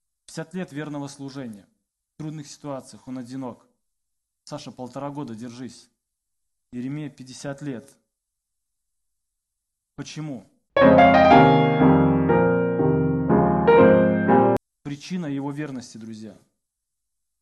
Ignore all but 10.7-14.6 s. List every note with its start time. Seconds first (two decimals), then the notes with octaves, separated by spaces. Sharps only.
10.77 C#5
10.81 F2 C#3 G#3 C5 D#5
10.97 C#5 F5
11.14 D#5 G5
11.25 G5
11.30 C3 D#3 A#3 C#4 F5 G#5
11.80 F2 D#3 G3
12.29 A#2 F3 C4 A#4
12.79 F2 C3 D#3
13.28 D#2 C#3 F3 G#3 C4
13.67 A#4
13.77 G#2 F3 C4 C5
14.26 A#2 G3 C4